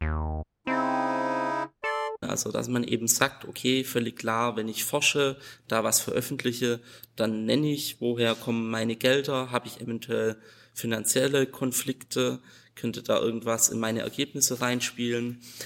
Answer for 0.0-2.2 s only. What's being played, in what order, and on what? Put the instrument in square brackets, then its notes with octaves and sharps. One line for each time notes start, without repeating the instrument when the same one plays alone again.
[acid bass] D#2
[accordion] C#3 D#4 E4 [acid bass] C4
[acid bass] A4 [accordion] D5 C6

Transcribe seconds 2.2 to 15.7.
Also, dass man eben sagt, okay, völlig klar, wenn ich forsche, da was veröffentliche, dann nenne ich, woher kommen meine Gelder, habe ich eventuell finanzielle Konflikte, könnte da irgendwas in meine Ergebnisse reinspielen.